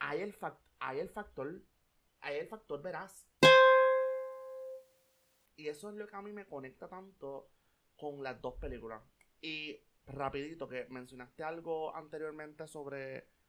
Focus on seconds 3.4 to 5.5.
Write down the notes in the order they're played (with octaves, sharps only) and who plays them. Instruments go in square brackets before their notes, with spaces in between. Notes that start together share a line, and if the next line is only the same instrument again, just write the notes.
[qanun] C5 G#5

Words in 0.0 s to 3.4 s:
Hay el, hay el factor. Hay el factor veraz.